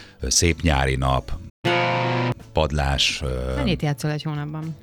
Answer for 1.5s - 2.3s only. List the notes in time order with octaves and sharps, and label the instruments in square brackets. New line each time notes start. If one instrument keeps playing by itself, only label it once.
[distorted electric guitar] B2 A#4 [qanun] F3 F#5